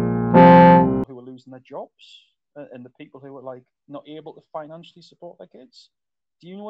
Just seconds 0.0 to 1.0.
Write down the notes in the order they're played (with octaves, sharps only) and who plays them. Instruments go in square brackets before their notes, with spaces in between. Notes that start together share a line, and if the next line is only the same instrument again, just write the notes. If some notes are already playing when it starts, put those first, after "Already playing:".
Already playing: [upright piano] A#1 A#2 F3 G#3
[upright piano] C2 C3 G3 C4 F4 [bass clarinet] F3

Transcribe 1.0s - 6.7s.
who are losing their jobs and the people who are like not able to financially support their kids. Do you know